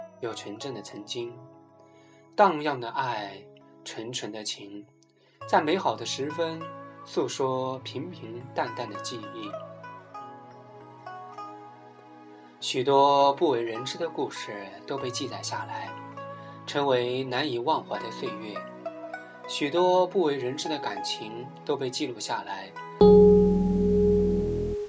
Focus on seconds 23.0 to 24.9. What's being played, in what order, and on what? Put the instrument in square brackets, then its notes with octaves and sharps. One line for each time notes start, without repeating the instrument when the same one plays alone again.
[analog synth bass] E1 [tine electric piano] F#3 [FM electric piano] G#4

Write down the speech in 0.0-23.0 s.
有纯正的曾经，荡漾的爱，纯纯的情，在美好的时分诉说平平淡淡的记忆。许多不为人知的故事都被记载下来，成为难以忘怀的岁月；许多不为人知的感情都被记录下来，